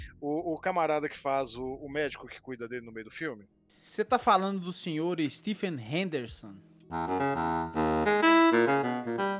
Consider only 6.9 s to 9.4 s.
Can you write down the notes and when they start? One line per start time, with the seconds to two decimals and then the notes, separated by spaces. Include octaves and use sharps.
6.91 E2
7.07 F#2
7.19 C#3
7.35 E2
7.75 D#2
8.05 G#3
8.22 E4
8.52 A#2
8.67 C#3
8.83 B2
9.06 A#2
9.18 G3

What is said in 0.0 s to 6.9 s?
O, o camarada que faz o, o médico que cuida dele no meio do filme. Você tá falando do senhor Stephen Henderson?